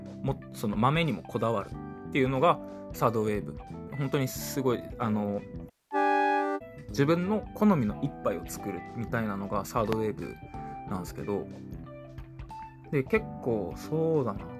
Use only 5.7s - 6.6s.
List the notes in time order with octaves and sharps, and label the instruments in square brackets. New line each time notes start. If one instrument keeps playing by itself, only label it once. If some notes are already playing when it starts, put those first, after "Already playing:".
[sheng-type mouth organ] D4 G4 [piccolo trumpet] G#5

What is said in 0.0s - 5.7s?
もその豆にもこだわるっていうのがサードウェーブ。本当にすごい、あの、